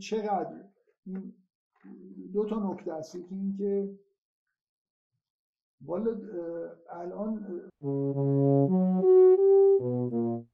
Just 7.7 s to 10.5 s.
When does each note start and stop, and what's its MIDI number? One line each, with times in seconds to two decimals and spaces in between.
7.83 8.13 49
8.15 8.63 49
8.68 9.00 54
9.02 9.36 66
9.37 9.76 67
9.80 10.06 47
10.11 10.36 46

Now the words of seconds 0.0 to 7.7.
چقدر این دو تا نکته است. یکی اینکه والا الان